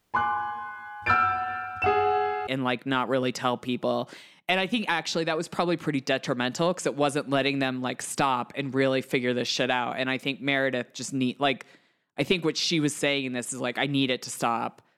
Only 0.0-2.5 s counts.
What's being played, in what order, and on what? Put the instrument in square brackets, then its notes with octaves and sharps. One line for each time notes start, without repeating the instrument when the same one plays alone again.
[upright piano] G#5 C6 D6 F#6
F#5 E6 F6 G6 A6 D7
G#4 F#5 E7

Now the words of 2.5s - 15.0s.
and like not really tell people. And I think actually that was probably pretty detrimental because it wasn't letting them like stop and really figure this shit out. And I think Meredith just need like I think what she was saying in this is like I need it to stop.